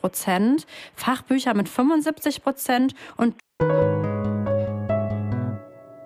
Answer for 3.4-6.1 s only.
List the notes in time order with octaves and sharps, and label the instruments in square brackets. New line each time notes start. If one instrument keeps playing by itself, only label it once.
[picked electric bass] D#3 [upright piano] B4
[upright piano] C#5
[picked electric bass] G#2 [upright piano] B4
[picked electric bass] G#3
G#2
[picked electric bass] G#2 [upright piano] C#5
[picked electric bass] G#2
[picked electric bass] G#2 [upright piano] E5
[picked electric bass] G#2
B2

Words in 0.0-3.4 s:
Prozent, Fachbücher mit 75 Prozent und